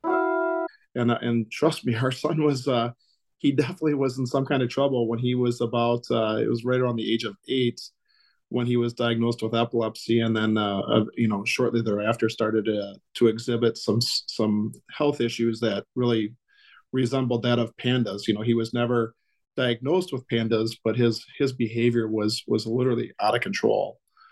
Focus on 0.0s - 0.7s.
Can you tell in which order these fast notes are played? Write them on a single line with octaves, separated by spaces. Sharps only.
E4 F#4 F5 E5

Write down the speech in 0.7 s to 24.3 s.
and uh, and trust me our son was uh he definitely was in some kind of trouble when he was about uh it was right around the age of eight when he was diagnosed with epilepsy and then uh, uh you know shortly thereafter started to, to exhibit some some health issues that really resembled that of pandas you know he was never diagnosed with pandas but his his behavior was was literally out of control